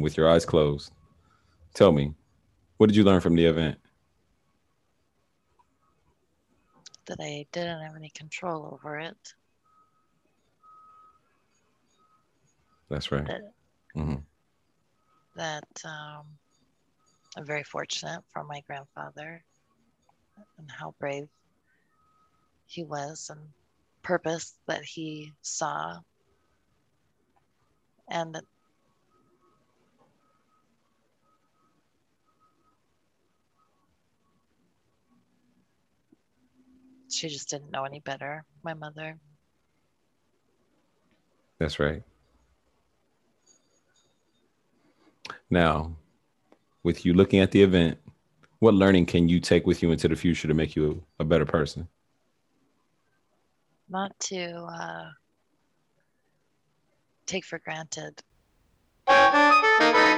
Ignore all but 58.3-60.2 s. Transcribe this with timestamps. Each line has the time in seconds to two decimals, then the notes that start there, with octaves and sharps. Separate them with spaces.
59.09 C#5 G5 G#5
59.34 D4
59.51 D#6
59.63 A4
59.80 A#3 D#4
59.94 D#4 A4 B4